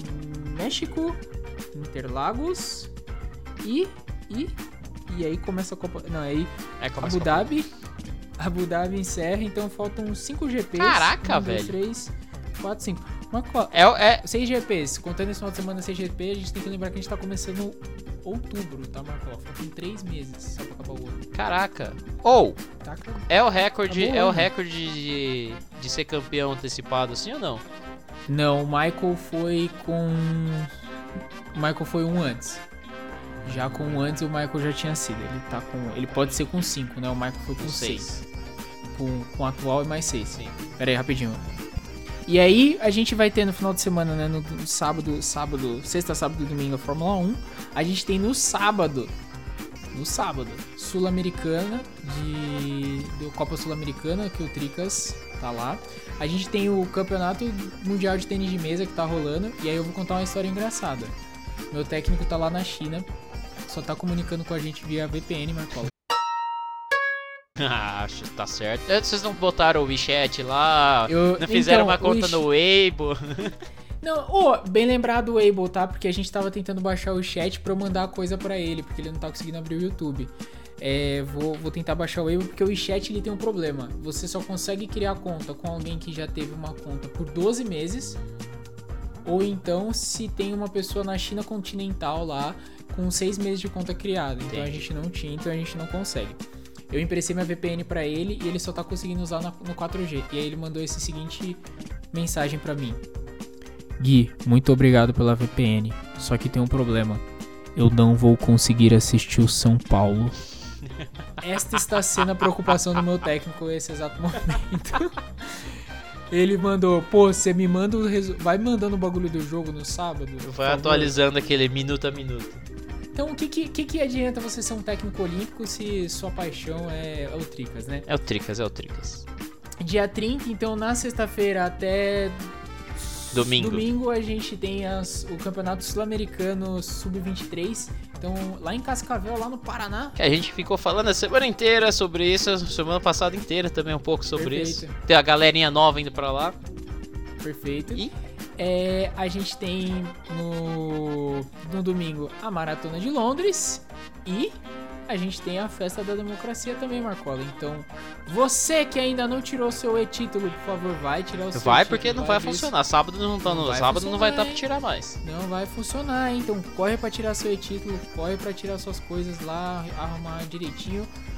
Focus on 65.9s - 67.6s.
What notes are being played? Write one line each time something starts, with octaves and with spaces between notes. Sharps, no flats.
A#5 E6
C#5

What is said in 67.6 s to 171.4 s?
Ah, Acho que tá certo. Eh, Vocês não botaram o WeChat lá? Eu- não fizeram então, uma conta Wish- no Weibo? Não, ô, bem lembrado o Able, tá? Porque a gente tava tentando baixar o chat pra eu mandar a coisa pra ele, porque ele não tá conseguindo abrir o YouTube. É, vou, vou tentar baixar o Able porque o chat ele tem um problema. Você só consegue criar conta com alguém que já teve uma conta por 12 meses. Ou então se tem uma pessoa na China continental lá com 6 meses de conta criada. Então a gente não tinha, então a gente não consegue. Eu emprestei minha VPN pra ele e ele só tá conseguindo usar no 4G. E aí ele mandou esse seguinte mensagem pra mim. Gui, muito obrigado pela VPN. Só que tem um problema. Eu não vou conseguir assistir o São Paulo. Esta está sendo a preocupação do meu técnico nesse exato momento. Ele mandou, pô, você me manda o resu... Vai mandando o bagulho do jogo no sábado? Vai favor?" atualizando aquele minuto a minuto. Então, o que, que, que, adianta você ser um técnico olímpico se sua paixão é, é o Tricas, né? É o Tricas, é o Tricas. Dia 30, então na sexta-feira até Domingo. domingo a gente tem as- o Campeonato Sul-Americano Sub-23. Então lá em Cascavel, lá no Paraná. Que a gente ficou falando a semana inteira sobre isso, semana passada inteira também um pouco sobre Perfeito. isso. Tem a galerinha nova indo pra lá. Perfeito. E É, a gente tem no, no domingo a Maratona de Londres. E a gente tem a Festa da Democracia também, Marcola. Então, você que ainda não tirou seu e-título, por favor, vai tirar o seu vai porque não vai se- funcionar. Sábado não tá no vai sábado não vai estar funcionar, pra tirar mais. Não vai funcionar, hein? então corre pra tirar seu e-título, corre pra tirar suas coisas lá, arrumar direitinho,